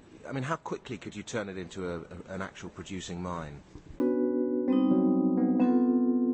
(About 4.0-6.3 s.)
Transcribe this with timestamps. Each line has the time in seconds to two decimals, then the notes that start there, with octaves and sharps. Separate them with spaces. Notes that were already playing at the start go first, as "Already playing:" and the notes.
Already playing: B3 C#4 D4 F#4 B4
4.68 G3 B3 C4 D#4
4.91 F#3
5.37 B3
5.59 B3 C4 F4 A4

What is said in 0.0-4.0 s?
I mean, how quickly could you turn it into a, a, an actual producing mine?